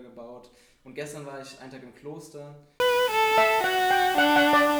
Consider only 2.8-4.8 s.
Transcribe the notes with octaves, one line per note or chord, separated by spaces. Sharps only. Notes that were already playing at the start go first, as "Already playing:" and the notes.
Already playing: B4
A4
E5
F#4 F#5
G5
D4 F#5
F#5
D5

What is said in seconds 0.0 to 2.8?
gebaut. Und gestern war ich einen Tag im Kloster